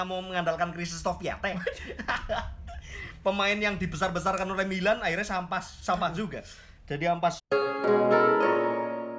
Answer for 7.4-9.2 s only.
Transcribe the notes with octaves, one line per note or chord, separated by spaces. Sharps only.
C#4 G#4
B2 G#3
E4 A4 A#4
A#2 C#5 D#5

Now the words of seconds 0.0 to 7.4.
mau mengandalkan Krzysztof Piatek. Pemain yang dibesar-besarkan oleh Milan akhirnya sampah sampah juga. Jadi ampas